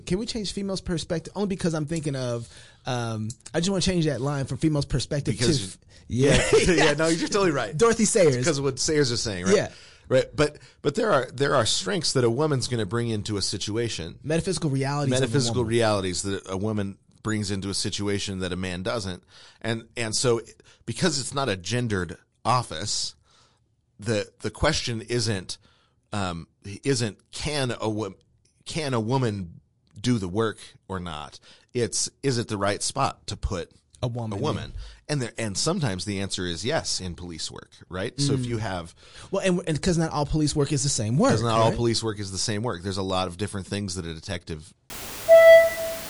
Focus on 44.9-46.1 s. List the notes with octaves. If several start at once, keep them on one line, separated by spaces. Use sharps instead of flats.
E5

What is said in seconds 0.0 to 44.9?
Can we change female's perspective? Only because I'm thinking of. Um, I just want to change that line from female's perspective Because to. Yeah, yeah, no, you're totally right. Dorothy Sayers. because of what Sayers is saying, right? Yeah. Right. But but there are there are strengths that a woman's going to bring into a situation, metaphysical realities. metaphysical realities that a woman brings into a situation that a man doesn't, and and so because it's not a gendered office, the the question isn't um isn't can a wo- can a woman do the work or not? It's is it the right spot to put A woman, A woman, and there and sometimes the answer is yes in police work, right? So Mm. if you have Well, and because not all police work is the same work. because not all right? police work is the same work. There's a lot of different things that a detective